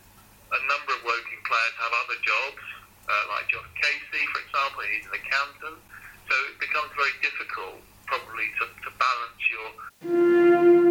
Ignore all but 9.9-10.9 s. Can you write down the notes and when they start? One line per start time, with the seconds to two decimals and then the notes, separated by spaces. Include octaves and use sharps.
10.07 F4